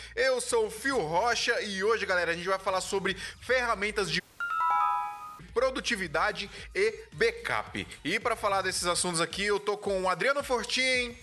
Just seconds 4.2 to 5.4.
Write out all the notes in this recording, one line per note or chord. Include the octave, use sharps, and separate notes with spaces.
F6
E6
B5
G#5
D#6